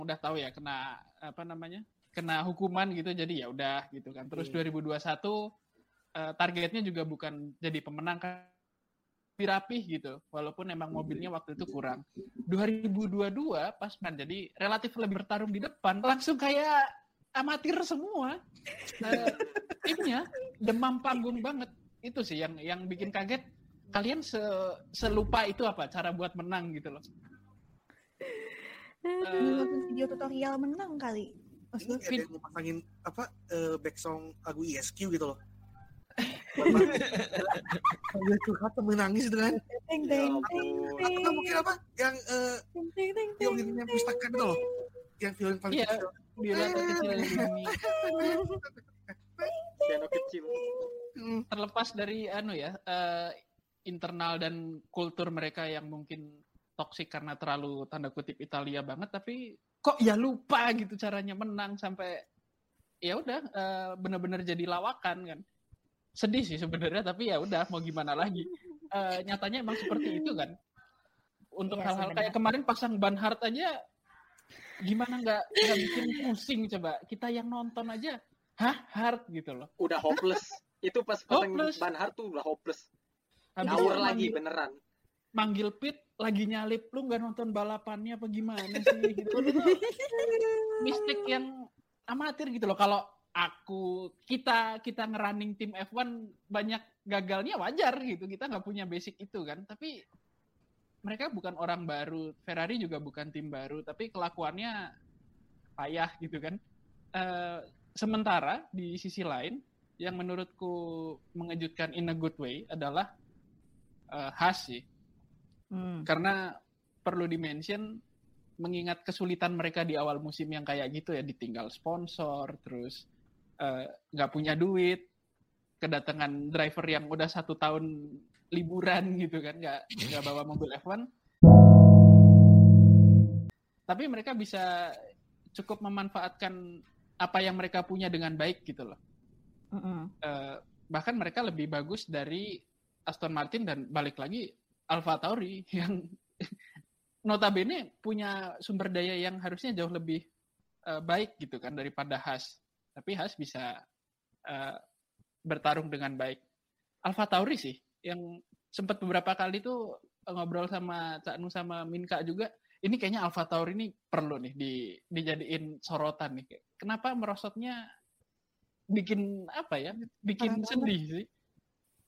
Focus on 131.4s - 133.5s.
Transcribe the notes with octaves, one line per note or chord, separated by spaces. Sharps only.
G#2 E3